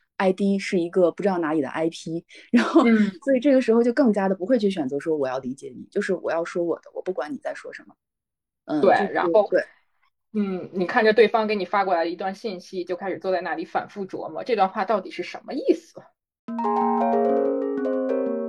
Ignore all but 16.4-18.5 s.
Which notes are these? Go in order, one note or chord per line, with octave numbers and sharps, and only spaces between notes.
A#3
A#5
G#4 G#5 C6
A#3 G5 A#5
A#3 C#5 F5
G#4 A#4 C#5
C#4 C5
A#4
C#4
G#4
C4
C5 D#5
C4
G4 A#4 C#5
A#3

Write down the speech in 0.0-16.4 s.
ID，是一个不知道哪里的 IP，然后，所以这个时候就更加的不会去选择说我要理解你，就是我要说我的，我不管你在说什么。嗯，对，然后对，嗯，你看着对方给你发过来的一段信息，就开始坐在那里反复琢磨这段话到底是什么意思。